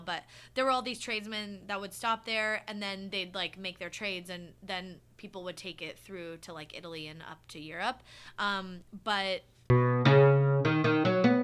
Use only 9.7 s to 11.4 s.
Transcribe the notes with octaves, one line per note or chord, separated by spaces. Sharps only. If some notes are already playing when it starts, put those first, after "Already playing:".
Already playing: B2
C#3
D#3
D#3
F#3
B3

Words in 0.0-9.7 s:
But there were all these tradesmen that would stop there, and then they'd like make their trades, and then people would take it through to like Italy and up to Europe. Um, but